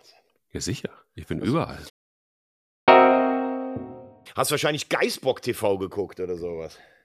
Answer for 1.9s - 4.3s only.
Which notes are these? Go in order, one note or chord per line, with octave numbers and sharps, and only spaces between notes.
C4 F#4 A#4 D#5 E5 A#5